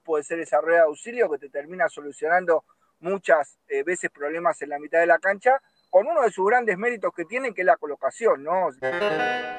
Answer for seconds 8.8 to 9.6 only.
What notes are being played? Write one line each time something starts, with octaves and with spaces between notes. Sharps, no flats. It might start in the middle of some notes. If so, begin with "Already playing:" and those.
C3
F3
G#3
D#3
B3